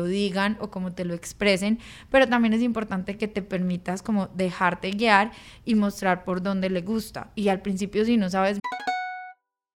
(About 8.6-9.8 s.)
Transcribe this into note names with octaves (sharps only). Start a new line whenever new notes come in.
B5
F#5
G#5
F#5